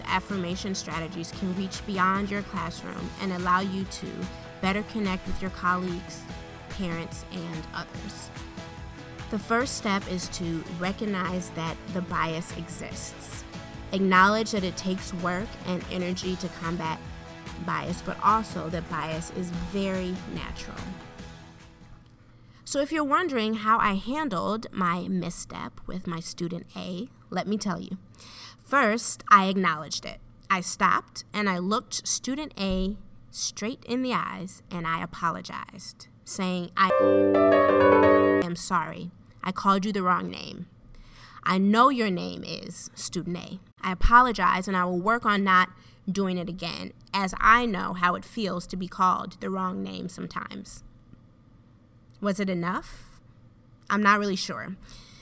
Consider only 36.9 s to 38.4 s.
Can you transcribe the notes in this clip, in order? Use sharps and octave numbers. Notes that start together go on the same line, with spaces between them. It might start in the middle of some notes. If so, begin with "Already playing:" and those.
Already playing: C5 D5
G2
D5 E5
C#5 D#5
G2 C5 D5
B4 C#5
A4 B4
C#5 D#5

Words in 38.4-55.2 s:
am sorry. I called you the wrong name. I know your name is student A. I apologize and I will work on not doing it again, as I know how it feels to be called the wrong name sometimes. Was it enough? I'm not really sure.